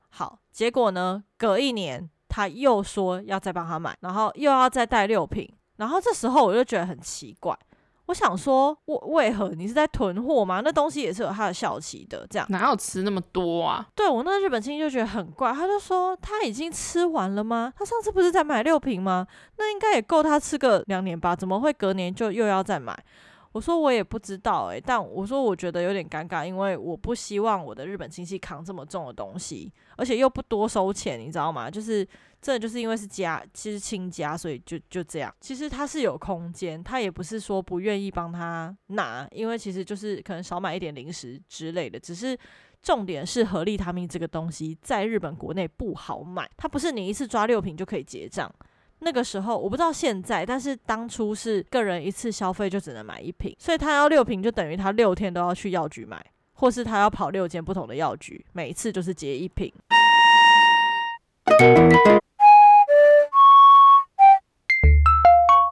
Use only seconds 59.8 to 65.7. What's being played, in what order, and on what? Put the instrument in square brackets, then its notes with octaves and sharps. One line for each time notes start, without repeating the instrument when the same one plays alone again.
[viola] A#5
[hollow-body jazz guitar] D#5 F#5
[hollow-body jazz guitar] B2 [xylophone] A#4 F#5 C#7
[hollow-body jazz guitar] E2 E4
[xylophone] B5 B6
[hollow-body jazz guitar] G#3 F4
[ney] G#5
D5
C#6
G5
[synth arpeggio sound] C7
D2
E6
F5
C#6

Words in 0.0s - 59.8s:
好，结果呢，隔一年他又说要再帮他买，然后又要再带六瓶，然后这时候我就觉得很奇怪。我想说，为为何你是在囤货吗？那东西也是有它的效期的，这样哪有吃那么多啊？对，我那日本亲戚就觉得很怪，他就说他已经吃完了吗？他上次不是才买六瓶吗？那应该也够他吃个两年吧？怎么会隔年就又要再买？我说我也不知道诶、但我说我觉得有点尴尬，因为我不希望我的日本亲戚扛这么重的东西，而且又不多收钱，你知道吗？就是这就是因为是家，其实亲家，所以就就这样。其实他是有空间，他也不是说不愿意帮他拿，因为其实就是可能少买一点零食之类的，只是。重点是合利他命这个东西在日本国内不好买，它不是你一次抓六瓶就可以结账。那个时候我不知道现在，但是当初是个人一次消费就只能买一瓶，所以他要六瓶就等于他六天都要去药局买，或是他要跑六间不同的药局，每一次就是结一瓶。